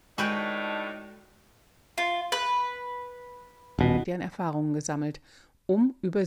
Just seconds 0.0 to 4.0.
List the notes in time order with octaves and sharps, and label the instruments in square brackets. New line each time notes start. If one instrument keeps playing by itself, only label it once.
[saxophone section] A2 D4 D#4 [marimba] G#3 [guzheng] F#4 B4 G5
[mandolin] F4
B4
[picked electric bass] D#1 B2